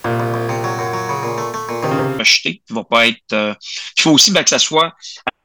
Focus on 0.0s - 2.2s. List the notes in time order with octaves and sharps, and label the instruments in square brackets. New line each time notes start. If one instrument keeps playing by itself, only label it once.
[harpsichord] C2 [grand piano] A#2
[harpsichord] C2
C2
C3
F#3
F#2
F#3
C#3
A#2
A3
A3
A#2
[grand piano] C3 [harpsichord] D#3
[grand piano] C#3
C3